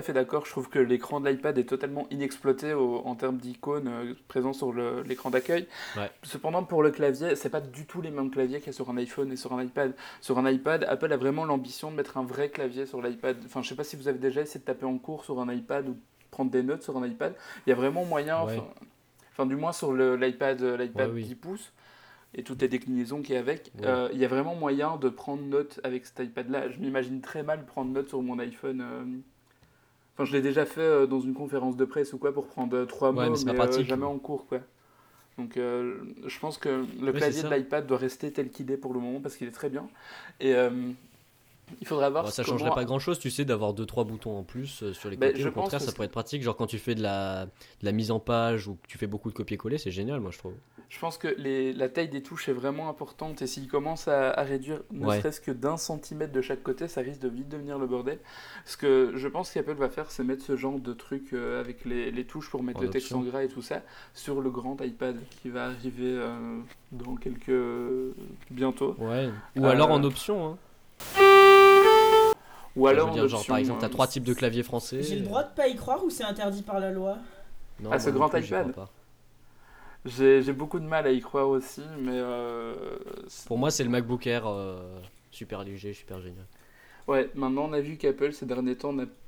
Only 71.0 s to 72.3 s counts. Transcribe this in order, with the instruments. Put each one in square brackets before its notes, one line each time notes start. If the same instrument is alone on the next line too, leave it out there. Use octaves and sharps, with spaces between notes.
[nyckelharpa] G4
A4